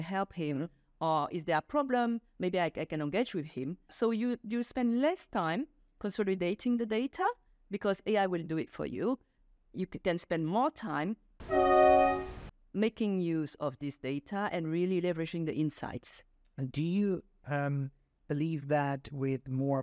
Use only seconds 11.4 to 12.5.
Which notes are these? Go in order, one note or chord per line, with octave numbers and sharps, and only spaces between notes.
C#4 F#4 D#5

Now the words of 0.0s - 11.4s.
help him? Or is there a problem? Maybe I, I can engage with him. So you you spend less time consolidating the data because AI will do it for you. You can spend more time